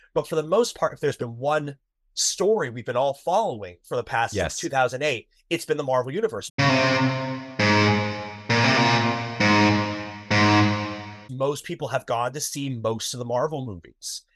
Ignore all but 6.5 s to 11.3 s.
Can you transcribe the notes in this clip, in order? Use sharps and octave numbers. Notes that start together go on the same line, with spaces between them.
C#3
C3
G#2
A#2
C3
A#2
G#2
G#2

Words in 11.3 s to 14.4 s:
Most people have gone to see most of the Marvel movies.